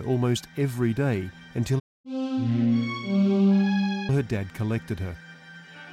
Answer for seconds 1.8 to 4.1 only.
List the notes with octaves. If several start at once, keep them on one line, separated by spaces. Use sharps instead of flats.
C4
A#2
C#6
G3
G#5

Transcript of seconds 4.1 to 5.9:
her dad collected her.